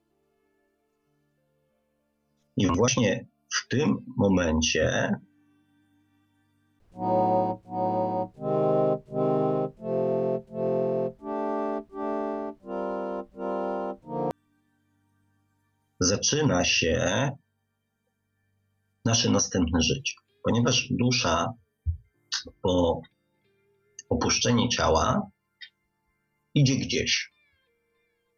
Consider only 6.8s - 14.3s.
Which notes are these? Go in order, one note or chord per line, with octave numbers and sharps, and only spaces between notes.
A2 F#3 B3 D#4
A2 F#3 B3 D#4
C3 D#3 G#3 C4
C3 D#3 G#3 C4
C3 F3 A3
C3 F3 A3
A3 D4 G4
A3 D4 G4
G3 C4 F4 A#4
G3 C4 F4 A#4
D3 F3 A#3 D#4